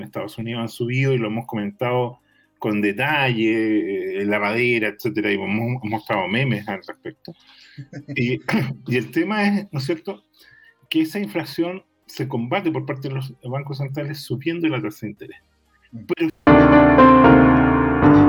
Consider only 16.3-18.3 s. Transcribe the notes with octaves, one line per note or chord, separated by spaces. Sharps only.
D2 C3 D#3 D4 D5
D4 D5
C4 C5
D2 C3 D#3 A#3 A#4
G#1 G2 D3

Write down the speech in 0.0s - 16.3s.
Estados Unidos, han subido y lo hemos comentado con detalle, eh, la madera, etcétera, y hemos mostrado memes al respecto. Y, y, el tema es, ¿no es cierto?, que esa inflación se combate por parte de los bancos centrales subiendo la tasa de interés. Pero